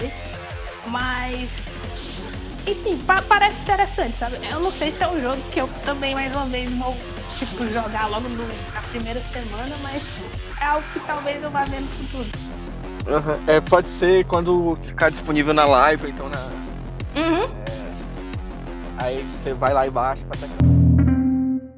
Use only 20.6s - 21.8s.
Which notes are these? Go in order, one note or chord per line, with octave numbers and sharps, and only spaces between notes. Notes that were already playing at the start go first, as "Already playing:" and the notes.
Already playing: E2 B2 C#4
C#4
C4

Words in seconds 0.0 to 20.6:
sei. Mas enfim, pa parece interessante, sabe? Eu não sei se é um jogo que eu também mais uma vez vou tipo, jogar logo no, na primeira semana, mas é algo que talvez eu vá ver no futuro. Uhum. É, pode ser quando ficar disponível na live, então na. Uhum. É Aí você vai lá e baixa pra testar.